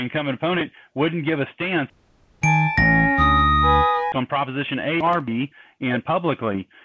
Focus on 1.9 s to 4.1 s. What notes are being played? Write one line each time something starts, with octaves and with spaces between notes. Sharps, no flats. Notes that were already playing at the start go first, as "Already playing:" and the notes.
D#3 G#5 A5 D7
A1 E3 C#4 A#6
D2 D#6
B4 G#5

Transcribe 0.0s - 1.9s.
incumbent opponent wouldn't give a stance